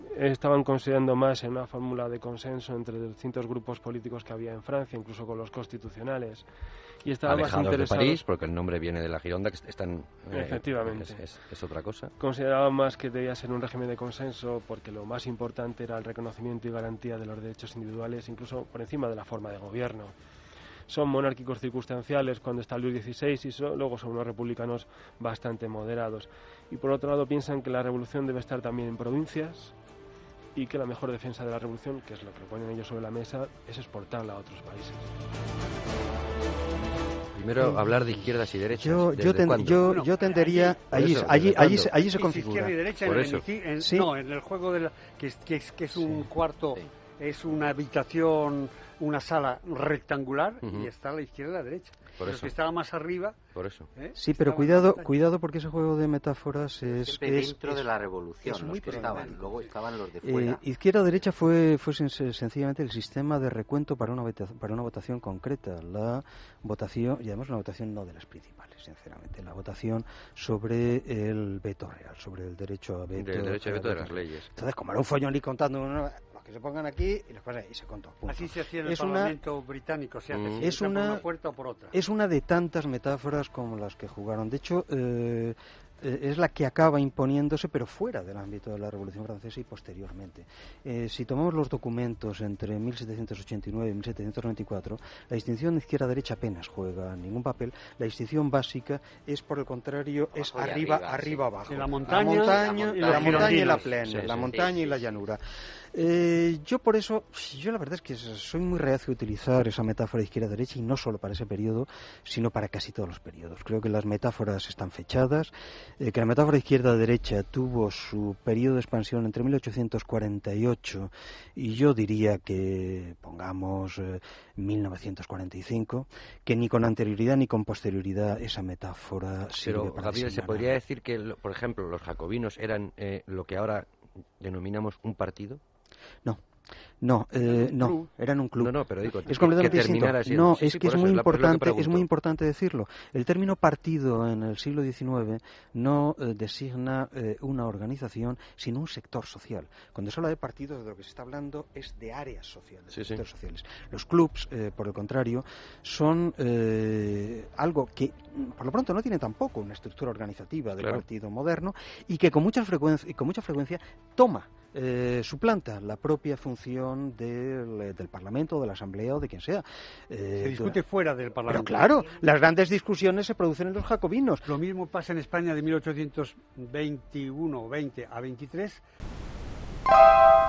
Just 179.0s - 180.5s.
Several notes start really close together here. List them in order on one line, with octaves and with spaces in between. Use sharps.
C6 G5 E5 D#6